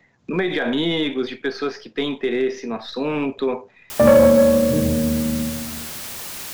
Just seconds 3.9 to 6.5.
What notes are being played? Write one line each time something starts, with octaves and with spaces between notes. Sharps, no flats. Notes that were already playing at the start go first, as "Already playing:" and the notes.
E1 D#2 D#3 D5
C#5
C5
C#5
E1 D#2 D#3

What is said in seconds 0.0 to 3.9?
no meio de amigos, de pessoas que têm interesse no assunto.